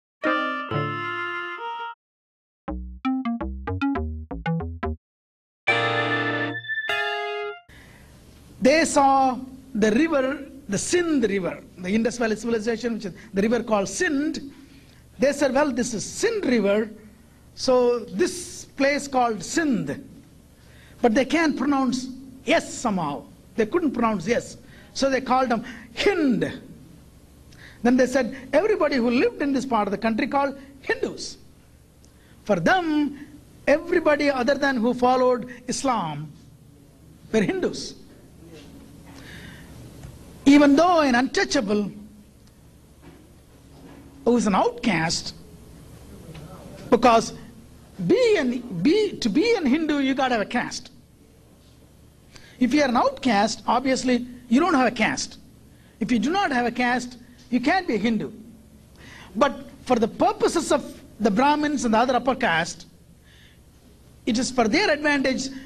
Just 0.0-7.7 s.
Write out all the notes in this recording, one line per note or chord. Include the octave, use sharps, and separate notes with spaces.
C4 D#4 D5 D#5 D#6 F6 E7
A2 D3 F4 E6
A#4
B1
C4
A#3
C2
F#2
C#4
D#2
A1
E3
E2
D#2
A#2 D4 E4 G#4 A4 D5 G5 A6
G#4 E5 F5